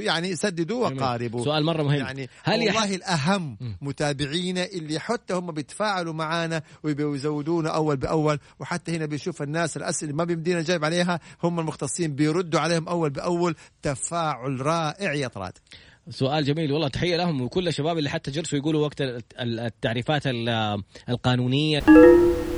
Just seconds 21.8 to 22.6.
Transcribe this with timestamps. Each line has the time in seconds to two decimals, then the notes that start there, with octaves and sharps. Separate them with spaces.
21.88 D#4
21.95 B4
22.03 F4